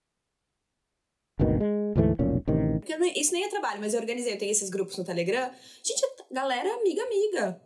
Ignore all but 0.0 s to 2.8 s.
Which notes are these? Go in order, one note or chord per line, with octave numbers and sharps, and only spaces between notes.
G#1 D2 B2 D#3
G#3
D2 G#2 E3 A3
F1 B1 A#2 C#4
A1 C3 D#3